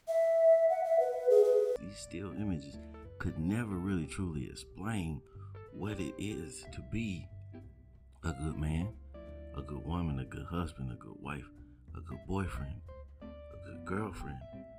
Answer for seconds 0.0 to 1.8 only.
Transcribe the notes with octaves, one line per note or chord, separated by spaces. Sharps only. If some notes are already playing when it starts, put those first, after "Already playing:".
E5
F#5
E5
B4
G#4
B4